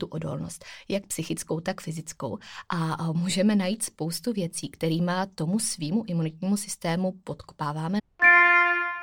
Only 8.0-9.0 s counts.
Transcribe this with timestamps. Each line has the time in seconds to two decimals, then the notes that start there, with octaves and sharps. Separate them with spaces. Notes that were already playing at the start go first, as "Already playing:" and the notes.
8.22 F4 A6 D7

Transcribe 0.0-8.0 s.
tu odolnost, jak psychickou, tak fyzickou. A můžeme najít spoustu věcí, kterými tomu svýmu imunitnímu systému podkopáváme